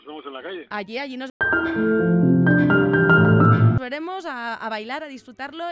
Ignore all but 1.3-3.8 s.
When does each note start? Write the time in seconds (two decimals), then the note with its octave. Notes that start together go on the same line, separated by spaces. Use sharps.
1.41 G6
1.53 E4 F6
1.76 A3
1.99 F3
2.23 C3
2.47 D4 G6
2.69 G3 F6
2.93 E3 G6
3.10 F6
3.16 A2
3.25 F6
3.40 A#2 E6